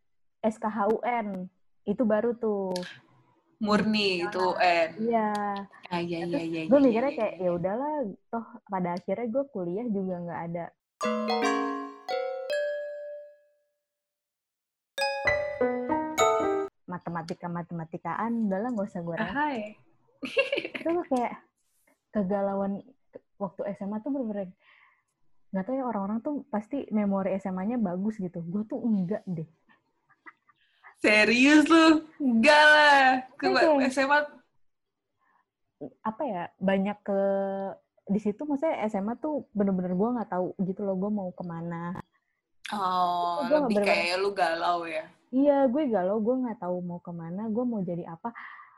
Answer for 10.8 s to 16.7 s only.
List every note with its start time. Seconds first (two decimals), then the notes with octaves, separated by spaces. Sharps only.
11.01 A3 B4 D#5 C6 D6
11.28 A#4 F#5 A#5
11.42 C#4 G#4 F5 C6 C#6 G#6
12.09 B4 C5 F#5
12.50 D5 G#6
14.98 C#5 G#5
15.25 D5 B6
15.61 B3
15.89 D#4 A#5
16.18 A4 E5 F#5 D#6 E6 C#7
16.40 D#4 G4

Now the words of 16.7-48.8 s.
matematika matematikaan udahlah nggak usah gue Hai. itu kayak kegalauan waktu SMA tuh bener-bener nggak tahu ya orang-orang tuh pasti memori SMA-nya bagus gitu. Gue tuh enggak deh. Serius lu? Enggak lah. Ke Oke. SMA Apa ya banyak ke di situ maksudnya SMA tuh bener-bener gue nggak tahu gitu loh gue mau ke mana. Oh, gua lebih kayak lu galau ya. Iya, gue galau, gue nggak tahu mau ke mana, gue mau jadi apa.